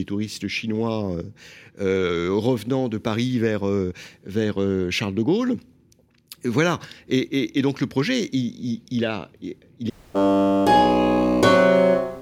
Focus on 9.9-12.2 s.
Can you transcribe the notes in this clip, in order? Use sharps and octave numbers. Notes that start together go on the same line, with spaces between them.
G2
B1 G#4
C3 F#3